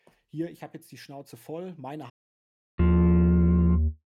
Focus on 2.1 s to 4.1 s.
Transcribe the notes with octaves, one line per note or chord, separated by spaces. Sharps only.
D#2 F3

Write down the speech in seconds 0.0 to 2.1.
hier, ich habe jetzt die Schnauze voll, meine